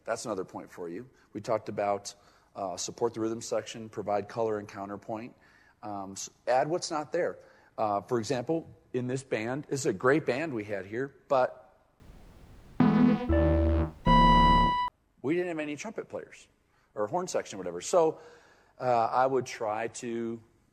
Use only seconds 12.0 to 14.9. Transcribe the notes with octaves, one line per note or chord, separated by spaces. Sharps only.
E3 G#3 A3 B3
D#2 E4 D5
D1 E3 A#3 C5 B5